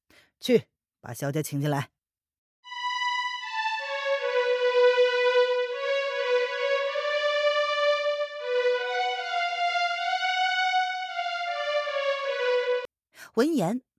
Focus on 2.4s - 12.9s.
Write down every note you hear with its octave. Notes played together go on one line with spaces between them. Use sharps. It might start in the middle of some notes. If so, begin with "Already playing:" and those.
B5
A5
C#5
B4
B4
C#5
B4
C#5
D5
B4
F#5
F5
F5
F#5
F5
D5
C#5
B4